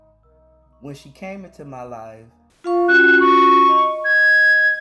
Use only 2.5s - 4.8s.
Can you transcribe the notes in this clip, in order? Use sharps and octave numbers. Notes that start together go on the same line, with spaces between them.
F4 F5 C#6
C#4 F4 F#4 F#6
C#6
D#5
G#6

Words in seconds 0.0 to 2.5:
when she came into my life,